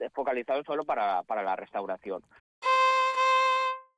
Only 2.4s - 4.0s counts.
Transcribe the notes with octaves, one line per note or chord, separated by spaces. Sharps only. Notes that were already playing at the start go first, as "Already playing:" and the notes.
C5
C5